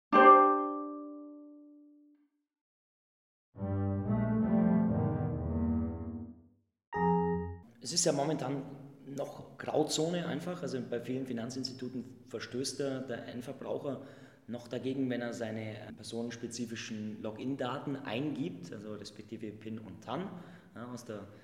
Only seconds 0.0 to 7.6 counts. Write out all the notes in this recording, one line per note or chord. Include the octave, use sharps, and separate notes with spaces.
D4 G4 C5
G2 G3
A#1 G#3 A3
F2 B2 F3 G3 A3
E2 G#2 B2 D3 D#3
E2 G2 A#3
F2 G#4 A#5